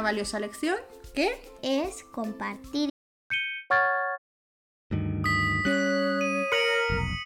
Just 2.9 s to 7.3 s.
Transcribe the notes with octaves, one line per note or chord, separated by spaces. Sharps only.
G6 C#7 D#7 G7
C#5 F#5 C#6 F6 G#6 A6
D2 G2 D#3
D#6 B6
G3 C#4 C#5 F#6
D#7
A#4 C#7 F#7
F1 B1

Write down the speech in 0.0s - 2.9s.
valiosa lección que es compartir